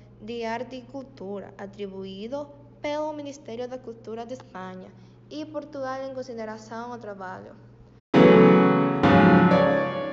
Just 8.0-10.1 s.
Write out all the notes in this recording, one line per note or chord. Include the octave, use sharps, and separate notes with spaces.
C#3 E3 F#3 A3 B3
G#2 C#3 F3 F#3
C#5 D5